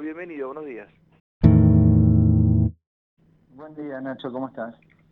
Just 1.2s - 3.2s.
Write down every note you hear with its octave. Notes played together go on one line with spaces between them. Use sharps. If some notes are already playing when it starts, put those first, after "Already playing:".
E2 A2 D#3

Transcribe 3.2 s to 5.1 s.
Buen día, Nacho, ¿cómo estás?